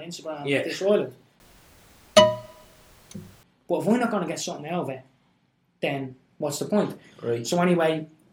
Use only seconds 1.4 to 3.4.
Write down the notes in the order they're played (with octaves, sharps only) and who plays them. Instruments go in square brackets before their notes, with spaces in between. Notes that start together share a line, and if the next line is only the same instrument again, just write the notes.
[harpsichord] D#5 B5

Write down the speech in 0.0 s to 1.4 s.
Instagram Yeah. of this island.